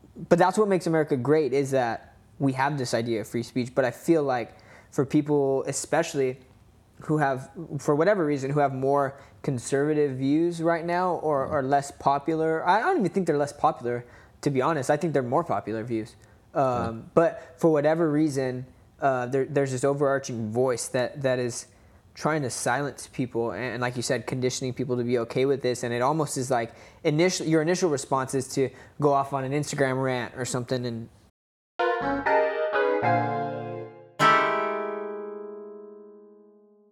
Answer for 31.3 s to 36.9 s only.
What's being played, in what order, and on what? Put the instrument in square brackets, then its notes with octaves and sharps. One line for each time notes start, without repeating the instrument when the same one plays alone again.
[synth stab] F4 A#4 B4
G1 C#4 E6 G6
G4 G#4 A#4 D#5 A5 F#6
C#4 D#4 G#4 B4
A#2 D3 C5 F5 G#5
[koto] G#3 A3 E4 G4 A4 A#4